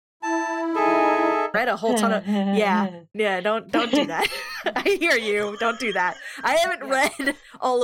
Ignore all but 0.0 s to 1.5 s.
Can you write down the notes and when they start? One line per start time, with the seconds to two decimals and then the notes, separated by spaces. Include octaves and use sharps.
0.23 E4 A5
0.75 D#4 G#4 A4 E5 G#5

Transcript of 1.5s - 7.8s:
read a whole ton of. Yeah, yeah. Don't don't do that. I hear you. Don't do that. I haven't read all